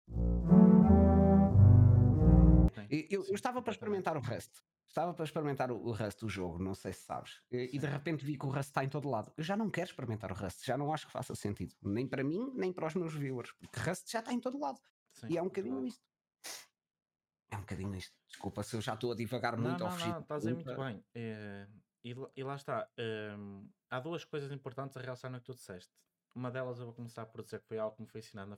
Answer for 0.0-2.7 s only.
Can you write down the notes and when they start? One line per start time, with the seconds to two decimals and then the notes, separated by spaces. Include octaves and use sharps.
0.13 A#1
0.46 E3 F#3 A3
0.85 E2 G3
1.52 G1 G2 B2
2.15 A#1 D#2 D#3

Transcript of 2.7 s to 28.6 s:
Sim, Eu, eu sim, estava para experimentar o Rust. Estava para experimentar o, o Rust do jogo, não sei se sabes. E, e de repente vi que o Rust está em todo lado. Eu já não quero experimentar o Rust, já não acho que faça sentido. Nem para mim, nem para os meus viewers. Porque Rust já está em todo lado. Sim, e é um bocadinho verdade. isto. É um bocadinho isto. Desculpa se eu já estou a divagar Não, muito ao não, fugir. não, estás aí muito bem. Eh, e, lá- e lá está. hum, há duas coisas importantes a realçar no que tu disseste. Uma delas eu vou começar por dizer que foi algo que me foi ensinado na